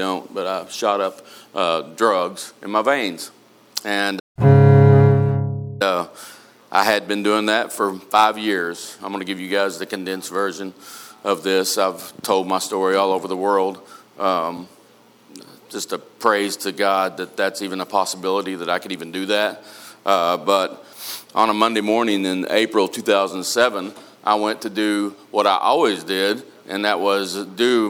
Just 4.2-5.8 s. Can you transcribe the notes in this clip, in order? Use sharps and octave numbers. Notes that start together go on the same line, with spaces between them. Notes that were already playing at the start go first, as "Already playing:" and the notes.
G#2 C#3